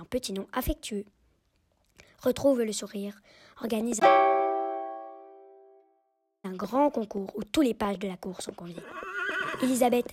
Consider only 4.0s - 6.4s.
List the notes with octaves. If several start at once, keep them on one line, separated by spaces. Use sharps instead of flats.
E4 G4 C#5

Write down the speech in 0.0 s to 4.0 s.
petit nom affectueux, retrouve le sourire, organise